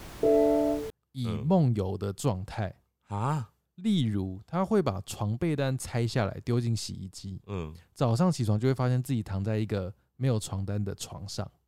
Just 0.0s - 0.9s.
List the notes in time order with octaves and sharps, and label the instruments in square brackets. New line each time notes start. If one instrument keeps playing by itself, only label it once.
[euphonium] D4 [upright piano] A4 [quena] E5